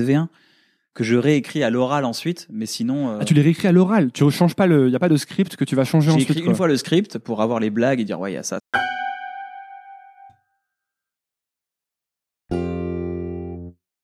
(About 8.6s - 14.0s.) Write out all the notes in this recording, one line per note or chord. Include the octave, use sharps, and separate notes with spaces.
F#5 G5 F#6 G6
F2 F4 G4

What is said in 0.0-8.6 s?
V1 que je réécris à l'oral ensuite. Mais sinon, euh, Ah, tu les réécris à l'oral. Tu changes pas le. Il y a pas de script que tu vas changer ensuite. quoi. une fois le script pour avoir les blagues et dire ouais, il y a ça,